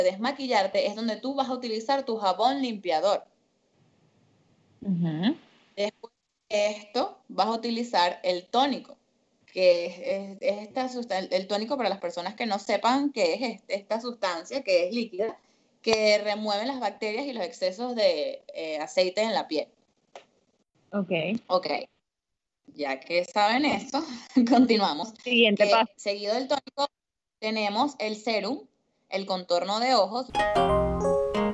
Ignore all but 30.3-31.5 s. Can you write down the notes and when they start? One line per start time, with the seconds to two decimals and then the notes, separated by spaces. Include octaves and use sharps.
30.35 D#5 G#5
30.55 F2 G4 C#5 F5
30.68 C2 D#5 C6
31.01 G#4 C#5
31.34 G#3 A#3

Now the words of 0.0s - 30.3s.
desmaquillarte es donde tú vas a utilizar tu jabón limpiador. Ujú. Después de esto, vas a utilizar el tónico, que es, es- es esta sustan- el tónico para las personas que no sepan qué es est- esta sustancia, que es líquida, que remueve las bacterias y los excesos de eh, aceite en la piel. Ok. Ok, ya que saben esto, continuamos. Siguiente que paso. seguido del tónico tenemos el serum, el contorno de ojos